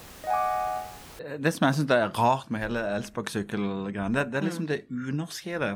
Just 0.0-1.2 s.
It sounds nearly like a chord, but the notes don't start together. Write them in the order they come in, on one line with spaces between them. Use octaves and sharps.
D#5 F#5 G#5 D6